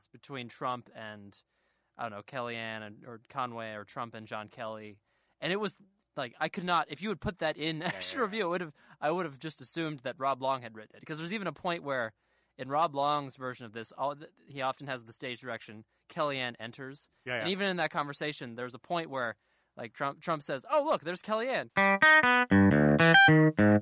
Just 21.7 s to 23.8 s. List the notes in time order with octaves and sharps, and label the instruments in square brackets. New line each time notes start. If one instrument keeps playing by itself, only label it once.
[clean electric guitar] G3
D#4
B3
G2
D2
E3
G5
D#3
G#2